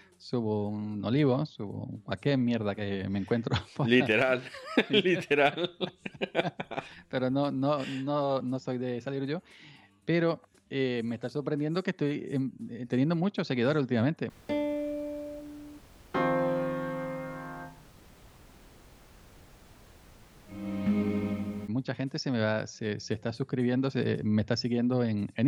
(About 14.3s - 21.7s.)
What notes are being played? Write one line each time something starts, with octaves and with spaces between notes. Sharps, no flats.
D4
D#3 F3 C4
G2 C4 D#4
G#3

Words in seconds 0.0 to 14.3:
subo un olivo, subo cualquier mierda que me encuentro. Literal. Literal. pero no, no, no, no soy de salir yo. Pero eh, me está sorprendiendo que estoy em, eh, teniendo muchos seguidores últimamente.